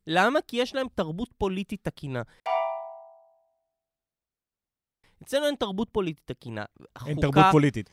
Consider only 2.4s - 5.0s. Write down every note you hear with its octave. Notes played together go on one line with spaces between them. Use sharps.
E5 F#5 G5 A#5 B5 D6